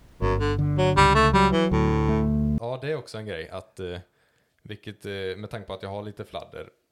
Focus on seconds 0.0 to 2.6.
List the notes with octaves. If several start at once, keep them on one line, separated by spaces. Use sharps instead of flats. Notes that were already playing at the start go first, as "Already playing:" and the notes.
G1 F#2
D3
D3
F#3
C#2 G3
A3
F#3 G3
E3
D2 A2
A3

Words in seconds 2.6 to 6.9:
Ja, det är också en grej, att eh, vilket, eh, med tanke på att jag har lite fladder